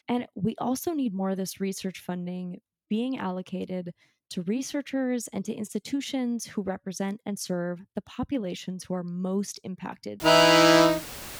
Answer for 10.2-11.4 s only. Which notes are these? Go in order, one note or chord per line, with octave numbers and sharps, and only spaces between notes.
E3 D#4 E4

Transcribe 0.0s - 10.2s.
And we also need more of this research funding being allocated to researchers and to institutions who represent and serve the populations who are most impacted